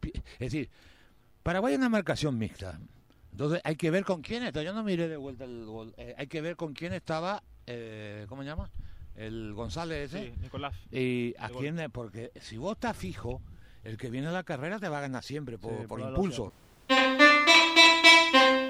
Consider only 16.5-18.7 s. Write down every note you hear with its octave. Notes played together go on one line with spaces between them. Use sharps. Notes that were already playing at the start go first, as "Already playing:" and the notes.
C4
D4
E4
E4
E4
C4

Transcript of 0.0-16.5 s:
Es decir, Paraguay es una marcación mixta. Entonces hay que ver con quién está. Yo no miré de vuelta el gol. Eh, hay que ver con quién estaba, eh, ¿cómo se llama? El González ese. Sí, Nicolás. Y a quién, porque si vos estás fijo, el que viene a la carrera te va a ganar siempre por, Sí, por impulso.